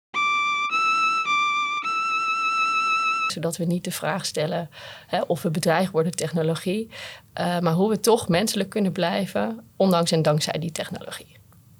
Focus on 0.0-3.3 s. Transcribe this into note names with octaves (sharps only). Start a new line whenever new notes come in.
D6
E6
D6
E6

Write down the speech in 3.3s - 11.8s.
Zodat we niet de vraag stellen hè, of we bedreigd worden technologie. Uh, maar hoe we toch menselijk kunnen blijven, ondanks en dankzij die technologie.